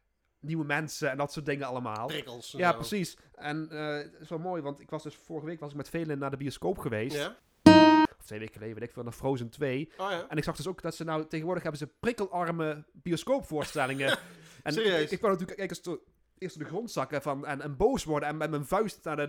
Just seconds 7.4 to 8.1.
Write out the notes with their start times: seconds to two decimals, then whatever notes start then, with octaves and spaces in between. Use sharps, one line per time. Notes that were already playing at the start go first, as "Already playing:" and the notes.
7.66 D#4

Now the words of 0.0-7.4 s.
nieuwe mensen en dat soort dingen allemaal. Prikkels. Ja, precies. En eh, het is wel mooi, want ik was dus vorige week was ik met velen naar de bioscoop geweest.